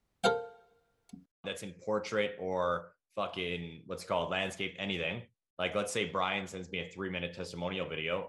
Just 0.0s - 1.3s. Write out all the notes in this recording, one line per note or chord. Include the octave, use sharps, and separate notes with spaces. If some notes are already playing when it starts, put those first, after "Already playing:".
A4 A#4 C5 F5 G5